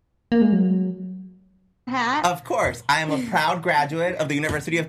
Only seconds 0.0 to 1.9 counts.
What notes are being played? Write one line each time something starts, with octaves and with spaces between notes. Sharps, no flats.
A#3
G#3
F#3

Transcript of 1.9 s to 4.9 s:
hat. Of course, I am a proud graduate of the University of